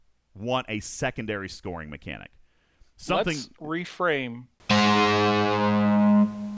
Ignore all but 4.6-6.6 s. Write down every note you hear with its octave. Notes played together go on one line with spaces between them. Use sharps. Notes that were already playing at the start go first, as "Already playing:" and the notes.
G#3 C5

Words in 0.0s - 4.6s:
want a secondary scoring mechanic. Something. Let's reframe.